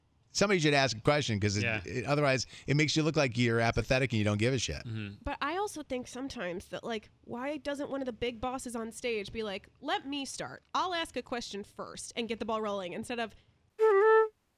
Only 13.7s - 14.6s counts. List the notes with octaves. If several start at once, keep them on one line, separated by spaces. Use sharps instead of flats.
A4
G4
A4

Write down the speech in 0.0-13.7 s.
Somebody should ask a question because Yeah. otherwise it makes you look like you're apathetic and you don't give a shit. Mm-hmm. But I also think sometimes that like, why doesn't one of the big bosses on stage be like, "Let me start. I'll ask a question first and get the ball rolling," instead of